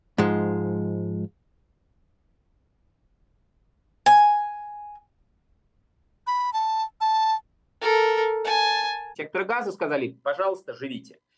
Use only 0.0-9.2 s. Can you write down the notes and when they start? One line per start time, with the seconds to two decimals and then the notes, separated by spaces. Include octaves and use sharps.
0.18 G#2 F3 G#3
4.06 G#5
6.27 B5
6.53 A5
7.01 A5
7.81 A4 A#4
8.44 G#5 A5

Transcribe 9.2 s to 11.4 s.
сектора газа, сказали, пожалуйста, живите.